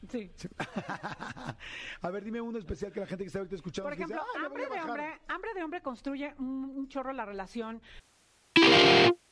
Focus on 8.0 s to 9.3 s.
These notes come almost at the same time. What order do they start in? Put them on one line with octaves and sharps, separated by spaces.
E4 G4 A#4 F5 F4